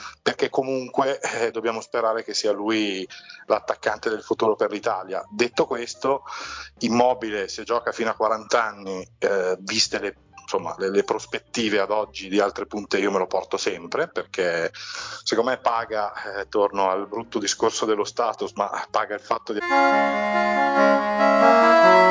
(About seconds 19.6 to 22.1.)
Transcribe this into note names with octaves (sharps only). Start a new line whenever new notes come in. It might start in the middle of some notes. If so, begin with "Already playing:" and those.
Already playing: F4 F5
C#4
G#3
G#3
F4
C#4
G#3
G#3
C#4 E5
A#3
E4
F#3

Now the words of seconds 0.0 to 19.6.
perché comunque eh, dobbiamo sperare che sia lui l'attaccante del futuro per l'Italia. Detto questo, immobile se gioca fino a 40 anni, eh, viste le insomma, le, le, prospettive ad oggi di altre punte io me lo porto sempre perché secondo me paga, eh, torno al brutto discorso dello status, ma paga il fatto di